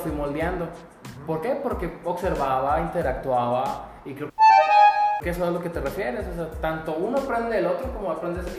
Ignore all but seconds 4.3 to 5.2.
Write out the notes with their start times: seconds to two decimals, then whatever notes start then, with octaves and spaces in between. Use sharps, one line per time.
4.41 A5
4.50 G5
4.59 D#5
4.69 G#5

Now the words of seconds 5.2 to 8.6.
que eso es a lo que te refieres. O sea, tanto uno aprende del otro como aprendes,